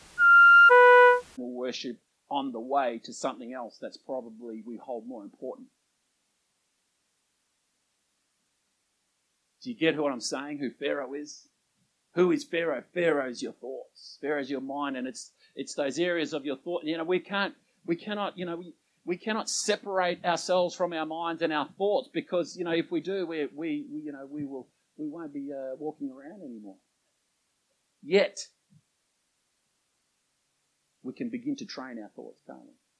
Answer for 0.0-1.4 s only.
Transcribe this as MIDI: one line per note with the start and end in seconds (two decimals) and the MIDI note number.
0.20 0.70 89
0.70 1.16 71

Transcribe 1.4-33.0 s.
we'll worship on the way to something else that's probably we hold more important. Do you get what I'm saying? Who Pharaoh is? Who is Pharaoh? Pharaoh is your thoughts. Pharaoh is your mind, and it's it's those areas of your thought. You know, we can't, we cannot, you know, we we cannot separate ourselves from our minds and our thoughts because you know if we do, we we, we you know we will we won't be uh, walking around anymore. Yet, we can begin to train our thoughts, can't we?